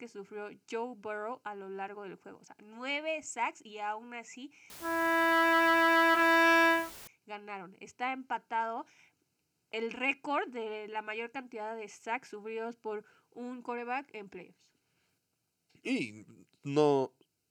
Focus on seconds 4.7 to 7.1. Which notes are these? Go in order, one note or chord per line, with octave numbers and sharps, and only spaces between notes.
E4
E4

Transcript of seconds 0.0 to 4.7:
que sufrió Joe Burrow a lo largo del juego. O sea, nueve sacks y aún así